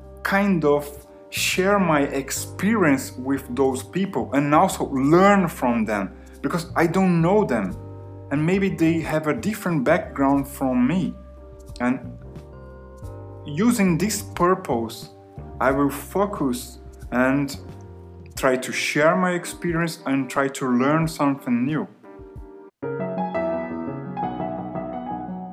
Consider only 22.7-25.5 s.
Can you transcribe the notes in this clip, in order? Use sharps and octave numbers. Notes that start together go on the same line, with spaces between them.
C#3 A#4
F#3 E5
F#3 G#5
E2 E5
B3
E2
C#3
F#3
G#5
B1 F#5
B1 E5
B1 E5
B1 E5
B3 F#5
B1 G#5
F#5
F#3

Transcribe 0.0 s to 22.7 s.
kind of share my experience with those people and also learn from them because I don't know them and maybe they have a different background from me. And using this purpose, I will focus and try to share my experience and try to learn something new.